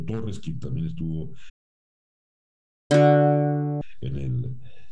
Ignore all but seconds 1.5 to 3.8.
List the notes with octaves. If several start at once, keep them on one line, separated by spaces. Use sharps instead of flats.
D3 F#4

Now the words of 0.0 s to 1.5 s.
Torres, quien también estuvo